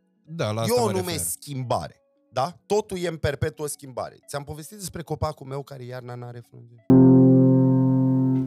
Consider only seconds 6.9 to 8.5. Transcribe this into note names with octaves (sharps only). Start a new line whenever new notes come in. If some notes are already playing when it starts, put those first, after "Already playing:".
Already playing: C3 F3 C4